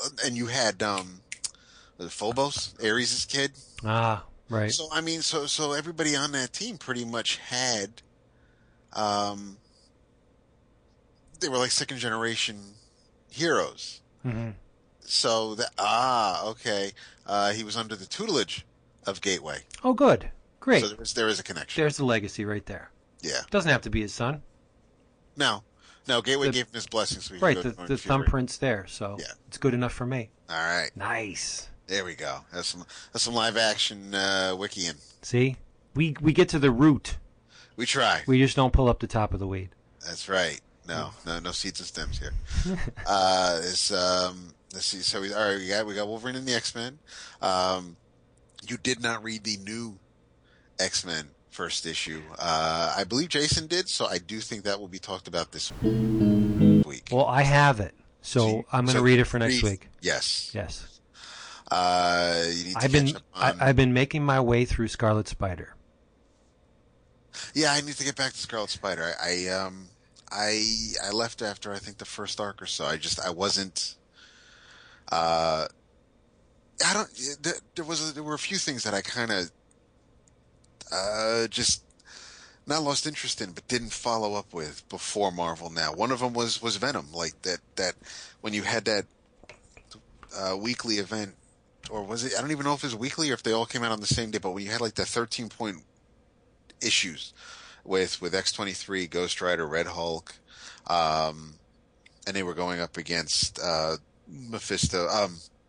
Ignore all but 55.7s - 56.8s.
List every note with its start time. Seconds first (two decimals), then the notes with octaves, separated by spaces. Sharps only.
55.82 B2 A3 E4
56.20 A2 G#3 D#4
56.57 G#2 D#3 G#3 B3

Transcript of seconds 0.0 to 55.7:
and you had um, Phobos, Ares' kid. Ah, right. So I mean, so so everybody on that team pretty much had, um, they were like second generation heroes. hmm So that ah okay, uh, he was under the tutelage of Gateway. Oh, good. Great. So there is there is a connection. There's the legacy right there. yeah. Doesn't have to be his son. No, No, Gateway The- gave him his blessing, so right, the, the thumbprint's there, so Yeah. it's good enough for me. All right, Nice. There we go. That's some that's some live action uh, wikiing. See, we we get to the root. We try. We just don't pull up the top of the weed. That's right. No, no, no seeds and stems here. uh, it's, um, let's see. So we, all right, we got, we got Wolverine and the X-Men. Um, you did not read the new X-Men first issue. Uh, I believe Jason did, so I do think that will be talked about this